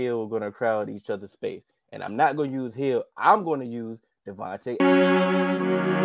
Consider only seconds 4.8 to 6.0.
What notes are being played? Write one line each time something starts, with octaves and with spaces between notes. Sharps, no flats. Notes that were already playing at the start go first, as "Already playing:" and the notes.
Already playing: F#3 C#4
D#3 F#3 A#3 C#4